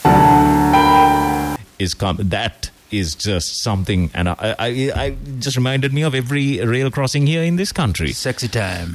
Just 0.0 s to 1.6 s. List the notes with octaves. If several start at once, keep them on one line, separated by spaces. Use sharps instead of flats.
D2 D3 F#3 F#5 A5
G5 B5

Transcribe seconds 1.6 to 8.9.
is com- that is just something, and I, I, I just reminded me of every rail crossing here in this country. Sexy time.